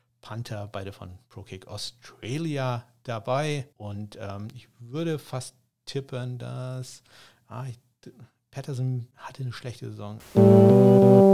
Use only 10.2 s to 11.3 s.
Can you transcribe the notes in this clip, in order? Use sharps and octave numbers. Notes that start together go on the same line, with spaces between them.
A2 G3
B2
B2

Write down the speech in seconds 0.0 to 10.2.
Panther, beide von ProKick Australia dabei und ähm, ich würde fast tippen, dass ah, ich, Patterson hatte eine schlechte Saison.